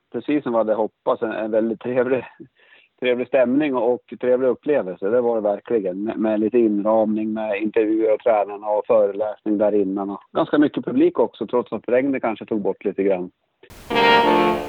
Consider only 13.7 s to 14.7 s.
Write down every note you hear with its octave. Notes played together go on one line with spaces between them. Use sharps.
D2 C3 G3 A#3
D2 D3 F3 A3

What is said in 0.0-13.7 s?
precis som vi hade hoppats, en, en väldigt trevlig, trevlig stämning och trevlig upplevelse. Det var det verkligen. Med, med lite inramning med intervjuer och tränarna och föreläsning där innan. Och ganska mycket publik också, trots att regnet kanske tog bort lite grann.